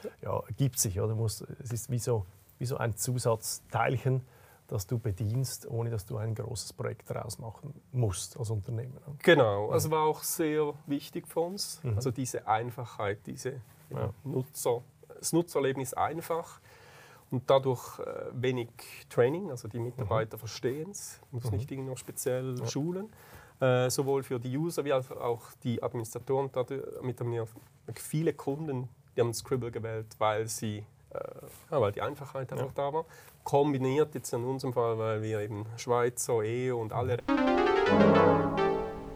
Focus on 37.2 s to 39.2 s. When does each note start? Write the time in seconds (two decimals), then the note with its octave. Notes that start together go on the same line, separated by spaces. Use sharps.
37.28 C#4 D#4
37.37 C4 D4
37.47 F4 G4
37.57 F#4 G#4
37.66 G4 A4
37.76 G#4 A#4
37.86 G2 E3 G#3 C#4 A4 B4
38.00 A#4 C5
38.15 A4 B4
38.57 G4 A4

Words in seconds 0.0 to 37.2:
ja, gibt sich. Oder? Muss, es ist wie so, wie so ein Zusatzteilchen, das du bedienst, ohne dass du ein großes Projekt daraus machen musst als Unternehmen. Genau, also war auch sehr wichtig für uns. Mhm. Also diese Einfachheit, diese ja. Nutzer, das Nutzerlebnis einfach und dadurch äh, wenig Training, also die Mitarbeiter mhm. verstehen es, muss mhm. nicht irgendwie noch speziell ja. schulen. Äh, sowohl für die User wie auch die Administratoren. Damit haben wir viele Kunden, die haben Scribble gewählt, weil sie ja, weil die Einfachheit einfach ja. da war. Kombiniert jetzt in unserem Fall, weil wir eben Schweizer, EU und alle mhm.